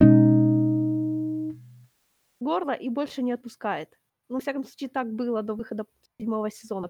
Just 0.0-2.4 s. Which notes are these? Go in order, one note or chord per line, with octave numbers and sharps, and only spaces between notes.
B2 G#3 C#4 D#4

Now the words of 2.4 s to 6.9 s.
горло и больше не отпускает. Ну, во всяком случае, так было до выхода седьмого сезона.